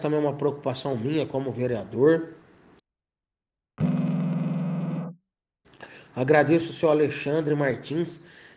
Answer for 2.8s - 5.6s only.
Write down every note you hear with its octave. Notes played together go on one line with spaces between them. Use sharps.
D#3 F3 G3 B3